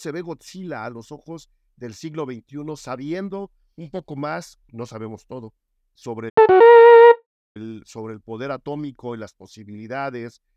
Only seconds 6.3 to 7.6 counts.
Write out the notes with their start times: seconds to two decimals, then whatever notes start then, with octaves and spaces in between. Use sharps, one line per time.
6.37 A4
6.49 F#4
6.60 A#4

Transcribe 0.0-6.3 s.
se ve Godzilla a los ojos del siglo XXI, sabiendo un poco más, no sabemos todo, sobre